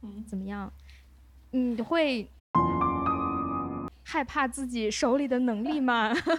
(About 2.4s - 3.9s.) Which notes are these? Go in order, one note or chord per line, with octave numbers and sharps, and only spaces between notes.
F#1 E2 C#3 F3 C6
D6
D#6